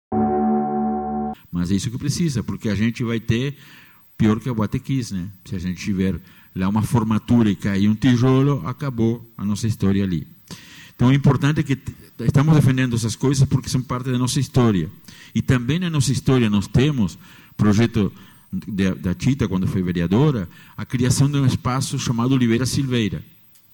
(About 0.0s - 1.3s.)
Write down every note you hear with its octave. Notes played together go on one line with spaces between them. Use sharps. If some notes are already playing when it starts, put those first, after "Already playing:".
D2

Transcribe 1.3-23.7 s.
mas é isso que precisa, porque a gente vai ter pior que a Boatequis, né? Se a gente tiver lá uma formatura e cair um tijolo, acabou a nossa história ali. Então, o importante é que estamos defendendo essas coisas porque são parte da nossa história. E também na nossa história nós temos, projeto da Tita, quando foi vereadora, a criação de um espaço chamado Oliveira Silveira.